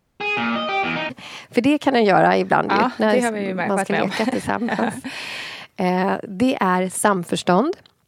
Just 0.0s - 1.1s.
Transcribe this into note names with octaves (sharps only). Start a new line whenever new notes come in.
G#4
A#2
D#5
G4
E2
D#4